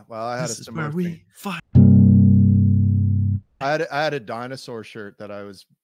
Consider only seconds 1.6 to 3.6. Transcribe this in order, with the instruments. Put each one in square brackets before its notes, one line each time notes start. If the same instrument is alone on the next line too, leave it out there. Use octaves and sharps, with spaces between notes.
[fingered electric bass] G2 C3 G3 A#3